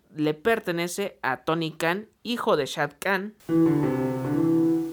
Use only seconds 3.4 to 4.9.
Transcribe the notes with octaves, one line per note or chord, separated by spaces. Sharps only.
E3
D3
C3
D3
E3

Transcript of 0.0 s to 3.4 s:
le pertenece a Tony Khan, hijo de Shad Khan,